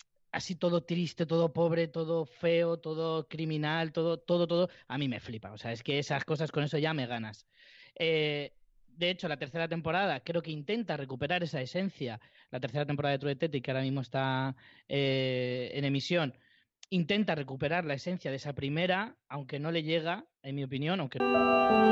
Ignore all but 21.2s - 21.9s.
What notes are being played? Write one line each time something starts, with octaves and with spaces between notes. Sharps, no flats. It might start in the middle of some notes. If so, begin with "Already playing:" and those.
Already playing: B3 G4
E5
A3